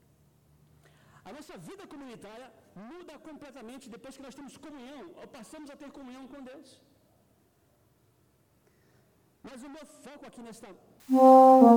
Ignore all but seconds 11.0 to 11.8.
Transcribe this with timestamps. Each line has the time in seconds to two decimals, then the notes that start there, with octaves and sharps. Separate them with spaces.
11.10 C4
11.61 A#3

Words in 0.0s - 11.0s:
A nossa vida comunitária muda completamente depois que nós temos comunhão, ou passamos a ter comunhão com Deus. Mas o meu foco aqui nesta,